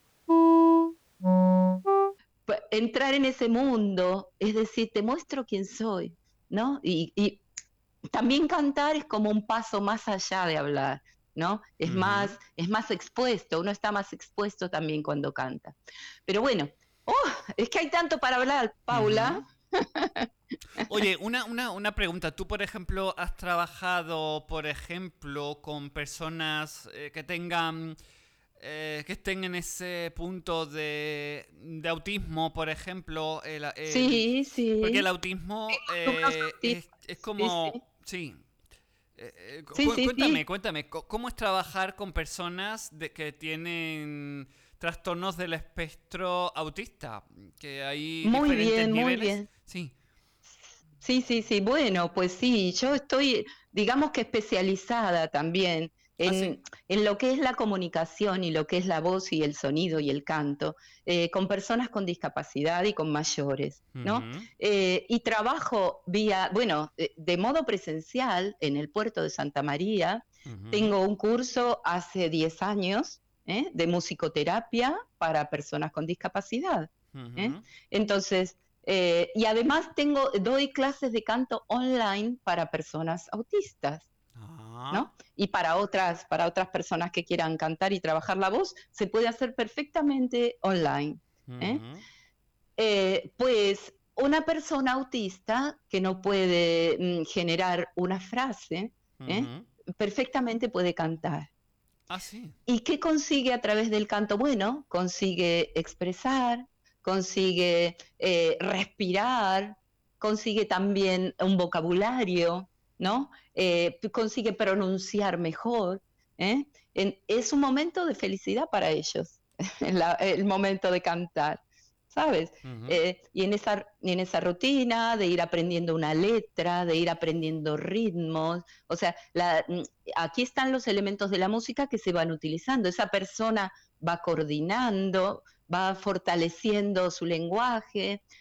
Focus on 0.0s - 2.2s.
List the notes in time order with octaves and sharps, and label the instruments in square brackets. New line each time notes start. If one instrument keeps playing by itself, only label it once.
[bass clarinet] E4
F#3
G4